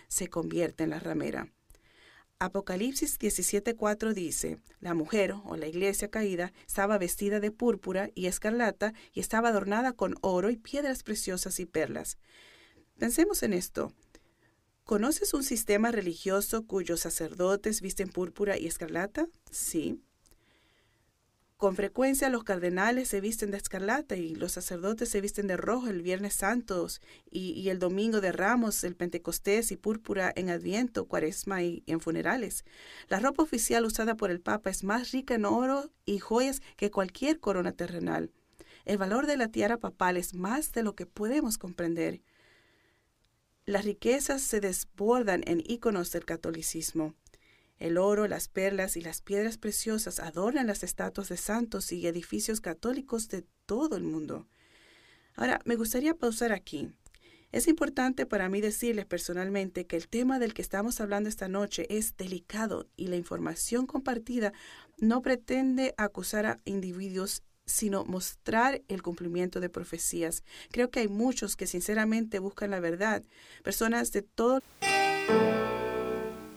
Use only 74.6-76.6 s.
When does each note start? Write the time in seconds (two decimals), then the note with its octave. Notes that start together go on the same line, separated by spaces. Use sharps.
74.82 D#4 G4
75.28 B1 A3